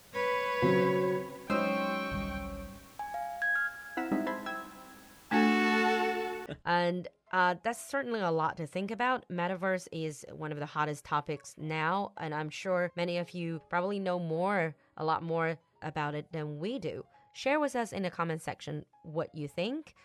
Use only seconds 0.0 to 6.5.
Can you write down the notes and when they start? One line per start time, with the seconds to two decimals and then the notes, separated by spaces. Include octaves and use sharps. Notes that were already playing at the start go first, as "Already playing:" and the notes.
0.14 B4 C#5
0.62 C#3 F#3 C4
1.49 F#3 G#3 C#4 D#4 C5 G5 C#6 E6
2.11 G#1 C#2 G3
2.99 G#5
3.14 F5
3.42 G#6
3.56 F6
3.97 C4 E4 F#5 A#5 B6 E7
4.11 G3 G#3 C4 D#4 E5
4.27 C5 A5 B5 C6 E6 G#6
4.46 G5 E6 G#6
5.31 A3 D4 F#4 A4 A5